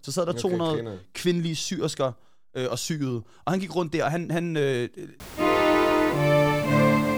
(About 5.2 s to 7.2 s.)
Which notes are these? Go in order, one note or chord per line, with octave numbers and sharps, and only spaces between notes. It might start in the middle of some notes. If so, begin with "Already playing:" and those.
D#4 F4 G4 A4 B4
D3 A4 D5
A2 D3 A3 D4 C5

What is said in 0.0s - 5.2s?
Så sad der Okay, 200 griner. kvindelige syersker øh, og syede. Og han gik rundt der, og han, han øh,